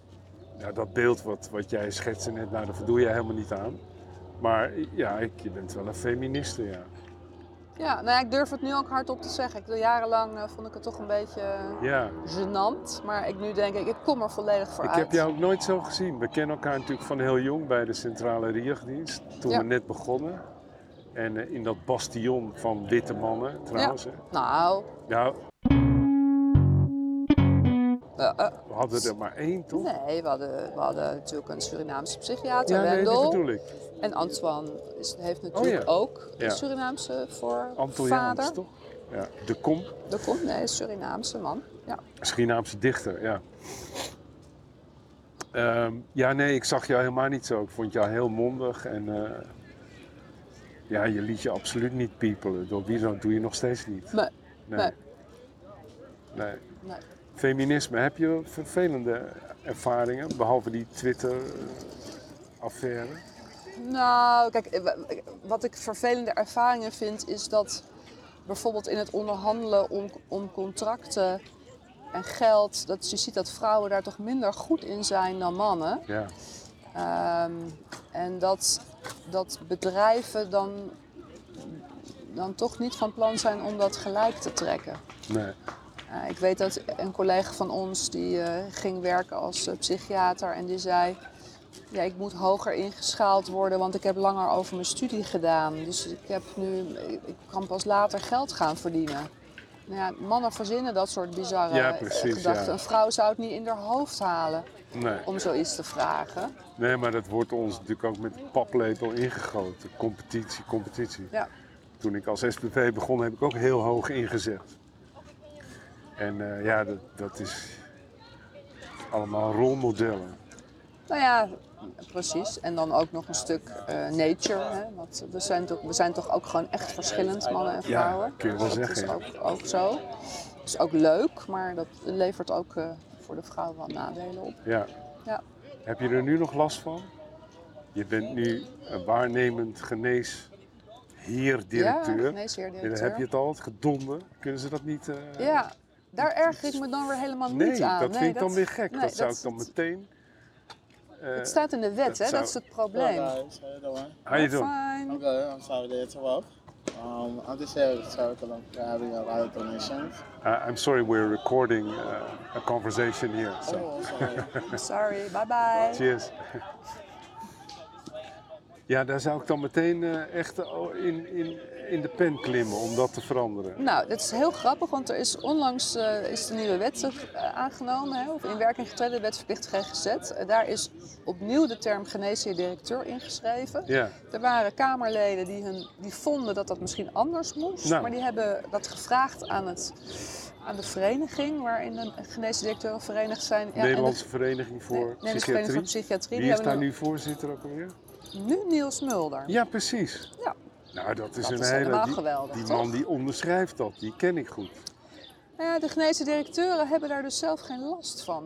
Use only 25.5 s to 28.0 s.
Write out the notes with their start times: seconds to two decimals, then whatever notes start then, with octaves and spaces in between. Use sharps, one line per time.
25.65 B3
25.70 C#2 B2 C#4
26.54 F#2 C#3
27.30 D4
27.37 F#2 C#3 C#4
27.65 B3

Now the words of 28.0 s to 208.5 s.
eh, eh, we hadden er maar één, toch? nee, we hadden, we hadden natuurlijk een Surinaamse psychiater, ja, Wendel. En Antoine is, heeft natuurlijk Oh ja. ook een Surinaamse voor Antilliaans, vader. toch? Ja, de Kom, Dat komt, nee, een Surinaamse man. Ja. Surinaamse dichter, ja. Ehm, ja, nee, ik zag jou helemaal niet zo. Ik vond jou heel mondig en... ja, je liet je absoluut niet piepelen. Door wie dan doe je nog steeds niet. Nee, Nee. nee, nee. nee. Feminisme, heb je vervelende ervaringen, behalve die Twitter-affaire? Nou, kijk, eh, wa- wat ik vervelende ervaringen vind, is dat bijvoorbeeld in het onderhandelen om, om contracten en geld, dat je ziet dat vrouwen daar toch minder goed in zijn dan mannen. Ja. Ehm, en dat, dat bedrijven dan, dan toch niet van plan zijn om dat gelijk te trekken. Nee. Uh, ik weet dat een collega van ons die uh, ging werken als uh, psychiater en die zei... Ja, ik moet hoger ingeschaald worden, want ik heb langer over mijn studie gedaan. Dus ik, heb nu, ik kan pas later geld gaan verdienen. Nou ja, mannen verzinnen dat soort bizarre Ja, precies, gedachten. ja. Een vrouw zou het niet in haar hoofd halen Nee. om zoiets te vragen. nee, maar dat wordt ons natuurlijk ook met paplepel ingegoten. Competitie, competitie. Ja. Toen ik als SPV begon heb ik ook heel hoog ingezet. En eh, ja, dat, dat is allemaal rolmodellen. Nou ja, precies. En dan ook nog een stuk eh, nature. Hè? Want we zijn, toch, we zijn toch ook gewoon echt verschillend, mannen en Ja, vrouwen. kun je wel dat zeggen, is ja. ook, ook zo. Het is ook leuk, maar dat levert ook eh, voor de vrouw wel nadelen op. Ja. Ja. Heb je er nu nog last van? Je bent nu een waarnemend genees heer-directeur. Ja, geneesheer-directeur. En dan heb je het al, het gedonder. Kunnen ze dat niet... eh, Ja, daar erger ik me dan weer helemaal Nee, niet aan. dat Nee, vind ik dan weer gek. nee, dat zou ik dan meteen... eh, Het staat in de wet, dat hè? zou- Dat is het probleem. Hello guys, how you doing? How you doing? Fine. I'm good. I'm sorry that it's off. Um, I'm just here to circle of having a lot of donations. Uh, I'm sorry, we're recording uh, a conversation here. So. Oh, sorry. Sorry, bye bye. Cheers. Ja, daar zou ik dan meteen eh, echt eh, in, in, in de pen klimmen om dat te veranderen. Nou, dit is heel grappig, want er is onlangs eh, is de nieuwe wet aangenomen, hè, of in werking getreden, de wet verplicht GGZ. Daar is opnieuw de term geneesheer-directeur ingeschreven. Ja, Er waren Kamerleden die, hun, die vonden dat dat misschien anders moest, Nou. maar die hebben dat gevraagd aan, het, aan de vereniging waarin de geneesheer-directeuren verenigd zijn. Ja, en Nederlandse Vereniging de, voor nee, Nederlandse Vereniging voor Psychiatrie. Psychiatrie. Wie die is daar nu voorzitter ook alweer? Nu Niels Mulder. Ja, precies. Ja. Nou, dat is Dat een is hele... helemaal die, geweldig, Die man die onderschrijft dat, die ken ik goed. Nou ja, de geneesheer directeuren hebben daar dus zelf geen last van.